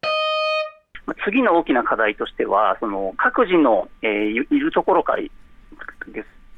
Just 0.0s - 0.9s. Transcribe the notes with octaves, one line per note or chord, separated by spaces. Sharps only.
D#5